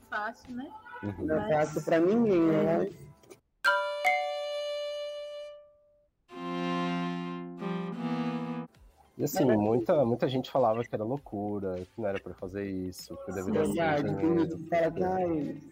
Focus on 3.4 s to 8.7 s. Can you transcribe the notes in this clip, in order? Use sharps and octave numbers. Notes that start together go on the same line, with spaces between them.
D5 B5 F6 G6
F#5 C7
F3 C4 F4
F3 G3
E3 A#3 B3